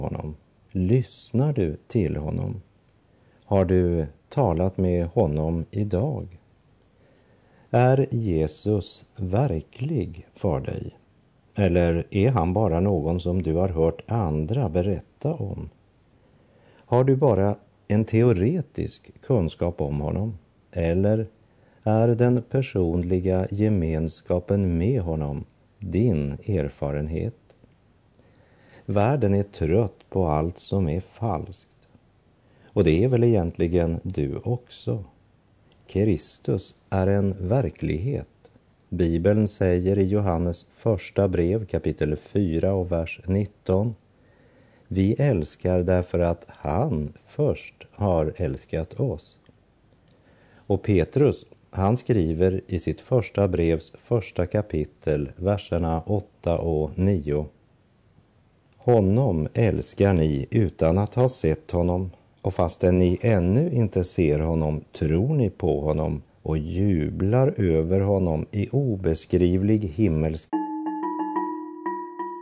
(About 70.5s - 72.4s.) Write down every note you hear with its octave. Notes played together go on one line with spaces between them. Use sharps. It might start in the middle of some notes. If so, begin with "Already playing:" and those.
D#4
D#4
F4
D#4
F4
F4
F4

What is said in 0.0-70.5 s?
honom? Lyssnar du till honom? Har du talat med honom idag? Är Jesus verklig för dig? Eller är han bara någon som du har hört andra berätta om? Har du bara en teoretisk kunskap om honom? Eller är den personliga gemenskapen med honom din erfarenhet. Världen är trött på allt som är falskt. Och det är väl egentligen du också. Kristus är en verklighet. Bibeln säger i Johannes första brev kapitel 4 och vers 19 Vi älskar därför att han först har älskat oss. Och Petrus han skriver i sitt första brevs första kapitel, verserna 8 och 9. Honom älskar ni utan att ha sett honom och fastän ni ännu inte ser honom tror ni på honom och jublar över honom i obeskrivlig himmelsk